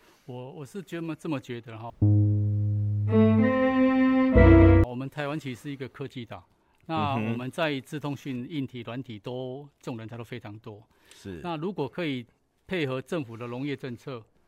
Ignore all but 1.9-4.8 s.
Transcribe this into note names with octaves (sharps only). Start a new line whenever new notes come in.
G#2
A3
C4 A#6
B1 F#2 A#3 E4 B4 B6